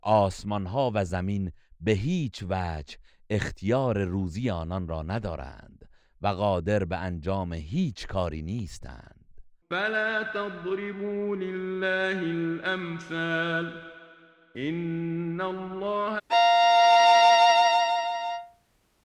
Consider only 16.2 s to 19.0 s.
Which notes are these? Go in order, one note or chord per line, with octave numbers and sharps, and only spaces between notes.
F5 A#5